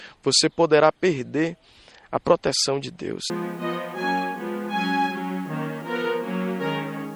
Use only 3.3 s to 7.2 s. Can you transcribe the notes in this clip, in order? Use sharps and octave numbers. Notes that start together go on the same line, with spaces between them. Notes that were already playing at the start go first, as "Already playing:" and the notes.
Already playing: F3 G#3 B3
F3 B3 D#5
F#3 A#3 C#4 G#5
F3 G#3 B3
F#3 C#4 G#5
F#3 C#4
D#3 A#3 C#4
F3 B3 A#4
F#3 A#3 C#4
D#3 G#3 C#4 A#4